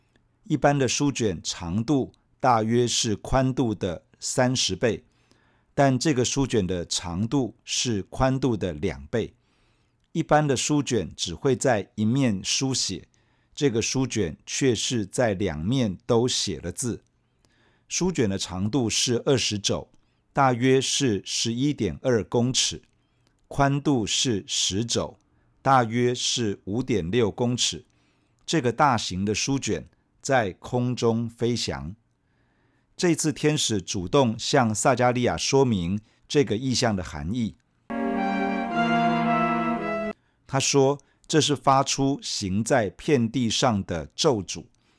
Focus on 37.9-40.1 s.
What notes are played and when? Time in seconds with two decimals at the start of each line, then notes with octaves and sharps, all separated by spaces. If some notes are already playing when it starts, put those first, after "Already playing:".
Already playing: G3 A#3 C#4
38.19 G5
38.73 E3 A#3 F4 F5
39.27 E5
39.81 G#3 E5